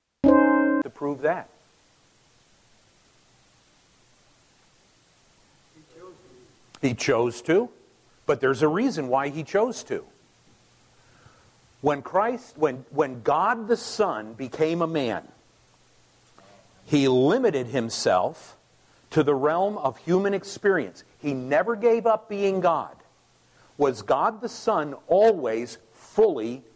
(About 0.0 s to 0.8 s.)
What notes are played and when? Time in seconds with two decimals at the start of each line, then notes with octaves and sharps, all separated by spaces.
0.24 C#4 D#4 C5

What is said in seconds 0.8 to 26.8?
to prove that? He chose to, but there's a reason why he chose to. When Christ, when, when God the Son became a man, he limited himself to the realm of human experience. He never gave up being God. Was God the Son always fully